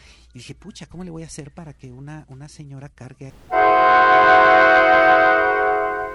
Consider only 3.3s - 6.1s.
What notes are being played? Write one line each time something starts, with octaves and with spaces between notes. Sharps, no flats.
E4 F#4 G#4 A#4 C5 F#5